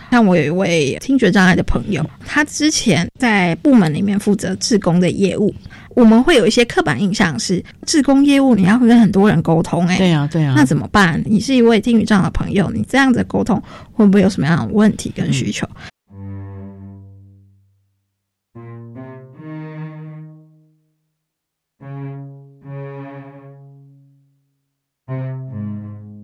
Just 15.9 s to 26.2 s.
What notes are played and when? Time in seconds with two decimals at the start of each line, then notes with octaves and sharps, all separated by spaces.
16.10 G2
18.55 A#2
18.95 C3
19.36 D#3
21.82 C#3
22.64 C#3
25.08 C3
25.49 G#2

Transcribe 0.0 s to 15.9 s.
像我有一位听觉障碍的朋友，他之前在部门里面负责自工的业务。我们会有一些刻板印象是，志工业务你要跟很多人沟通，哎，对呀，对呀，那怎么办？你是一位听语障的朋友，你这样子沟通会不会有什么样的问题跟需求？